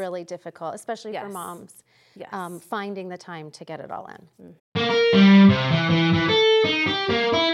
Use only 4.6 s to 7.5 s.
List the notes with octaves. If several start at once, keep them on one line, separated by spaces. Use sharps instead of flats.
A#3
A#4
G3
C3
E3
E3
E3
A4
D#4
G4
A#3
E4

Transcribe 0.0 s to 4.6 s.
really difficult, especially for moms. Yes. Um, finding the time to get it all in.